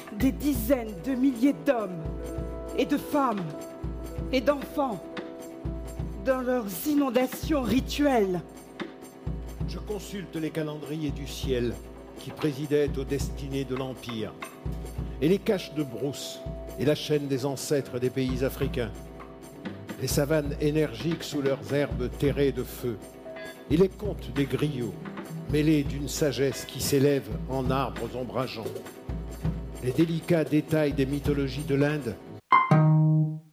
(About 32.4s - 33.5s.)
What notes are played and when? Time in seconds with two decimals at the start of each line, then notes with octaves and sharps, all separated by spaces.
32.52 C6
32.71 D#3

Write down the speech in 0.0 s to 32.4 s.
des dizaines de milliers d'hommes et de femmes et d'enfants dans leurs inondations rituelles. Je consulte les calendriers du ciel qui présidaient aux destinées de l'Empire, et les caches de brousse et la chaîne des ancêtres des pays africains. les savanes énergiques sous leurs herbes terrées de feu, et les contes des griots, mêlés d'une sagesse qui s'élève en arbres ombrageants, les délicats détails des mythologies de l'Inde,